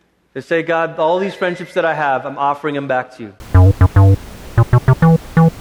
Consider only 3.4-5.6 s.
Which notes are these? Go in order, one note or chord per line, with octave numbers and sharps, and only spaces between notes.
F#2
G2
F#2
G2
A#2
B2
C3
E3
E3